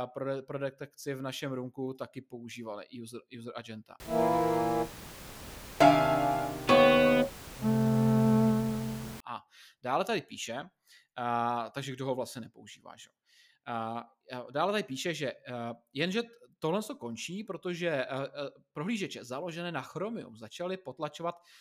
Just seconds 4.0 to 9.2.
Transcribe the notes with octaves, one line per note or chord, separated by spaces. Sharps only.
A#2 E3 A#3 E4
C3 D#3 D4 E5 F5 G#5
D#2 B3 C#6
C3 A3